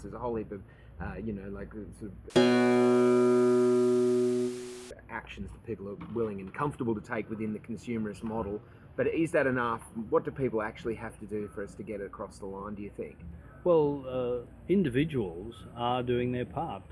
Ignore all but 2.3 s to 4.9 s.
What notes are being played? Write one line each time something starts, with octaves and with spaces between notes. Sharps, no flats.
B2 F#4 C#5 G#5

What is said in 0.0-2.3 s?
There's a whole heap of, uh, you know, like sort of